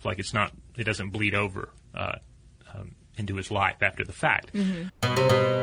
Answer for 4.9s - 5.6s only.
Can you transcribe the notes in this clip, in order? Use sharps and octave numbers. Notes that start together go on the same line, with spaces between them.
B2
C3
B2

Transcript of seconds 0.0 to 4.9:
Like it's not, it doesn't bleed over uh, um, into his life after the fact.